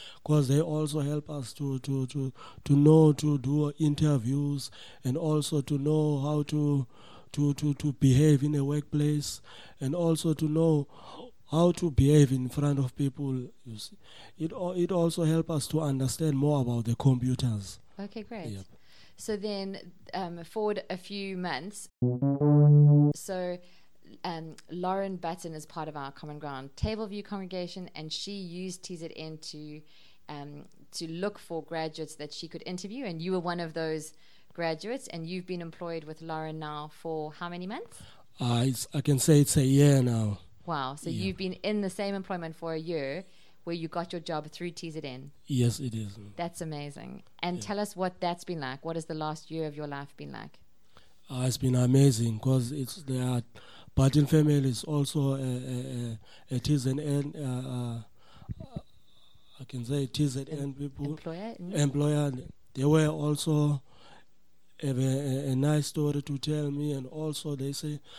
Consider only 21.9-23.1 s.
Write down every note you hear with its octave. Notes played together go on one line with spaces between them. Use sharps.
B2
C#3
D3